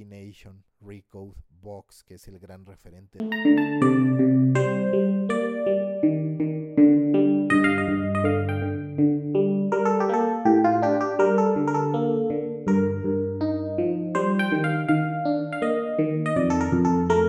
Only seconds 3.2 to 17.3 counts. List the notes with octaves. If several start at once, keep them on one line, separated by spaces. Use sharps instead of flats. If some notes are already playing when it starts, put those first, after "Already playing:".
Already playing: A3
A#5
D3
A5
C3 D5
C3
G3 C5
G3
A#3 D5
G3
D#3
D#3
D3
G3
G2 D#5
F5
D#5
G2
D#5
D3 F5
G5
D3
D3
G3
G3 A#4
A4
G4
A#3 A4
A2 G4
F4
D4 G4
G4
G3 A#4
A4
D3
A#4
A4
A#3
D3
G2 A#4
G2
D#4
F3
G3 C5
G5
D#3
F5
D#3 F5
D4
F5
A#3 D#5
D#3
D#5
F2 D5
A4
A#4
F2
A4
A3 A#4